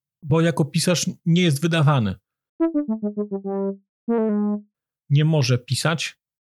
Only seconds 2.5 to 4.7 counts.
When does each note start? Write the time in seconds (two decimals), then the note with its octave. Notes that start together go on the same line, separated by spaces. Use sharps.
2.60 E4
2.74 D4
2.88 A3
3.02 G#3
3.16 G#3
3.31 G3
3.44 G3
4.08 A#3
4.18 A3
4.29 G#3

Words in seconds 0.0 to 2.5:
bo jako pisarz nie jest wydawany.